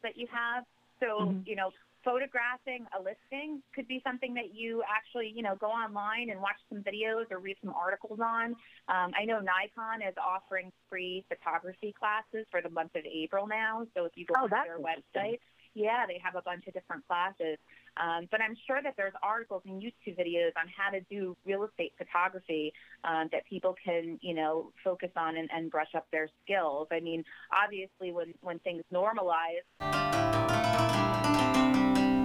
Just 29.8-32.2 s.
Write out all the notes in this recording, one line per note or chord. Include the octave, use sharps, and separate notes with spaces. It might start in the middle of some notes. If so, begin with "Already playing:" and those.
Already playing: D3 A3 D4 G4
G3 F4
A2 E4
A#2
A3 F4
E4
A#2
E4
G3 D4 E4
G3
D4
G3 C4
C3 C4
G3
G3